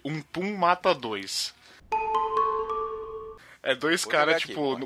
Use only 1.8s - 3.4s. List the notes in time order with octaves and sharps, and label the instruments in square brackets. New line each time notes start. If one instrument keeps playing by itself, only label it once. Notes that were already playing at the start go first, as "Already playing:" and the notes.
[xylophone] A4 A5
A4 C6
A4 C#6
A4
D6
A4
A4